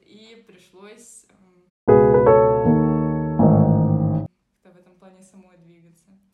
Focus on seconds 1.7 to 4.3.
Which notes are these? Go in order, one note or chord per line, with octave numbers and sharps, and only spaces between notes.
C#2 B2 G#4 B4
B4
A4 C#5
D#2 D#3
A1 G#2 D#3